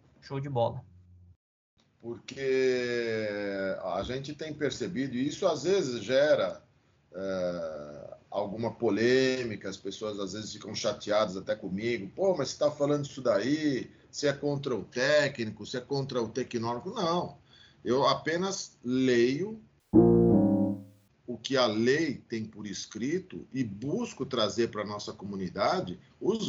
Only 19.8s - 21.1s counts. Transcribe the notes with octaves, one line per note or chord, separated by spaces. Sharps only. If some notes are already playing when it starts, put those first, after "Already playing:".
A#1 A#2 F3 A#3 F4
G#2 G3 C#4